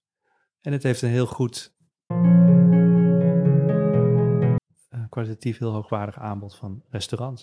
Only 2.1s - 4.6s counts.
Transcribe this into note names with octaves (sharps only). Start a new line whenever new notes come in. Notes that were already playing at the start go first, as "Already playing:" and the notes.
Already playing: A#2 F3
C#4
C#3
C#4
C#4
E3
C#3
G#3
B2
G#3
B2